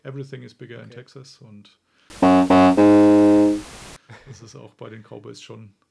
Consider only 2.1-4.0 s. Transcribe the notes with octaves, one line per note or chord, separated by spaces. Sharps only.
F#2
F#2
G#2